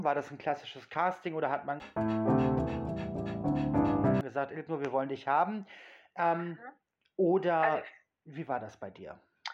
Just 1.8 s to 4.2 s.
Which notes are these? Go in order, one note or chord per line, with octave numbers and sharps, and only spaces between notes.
A2 A3 E4
D2 C3 A3 C4 G4
E2 E3 A3
A2 E3 G3 E4
A1 A2 G3 E4 G4
D2 D3 C4 E4
A1 G2 G3 D4
C3 G3 E4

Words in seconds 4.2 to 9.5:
gesagt, Ilknur, wir wollen dich haben? Ähm, mhm. Oder also, wie war das bei dir?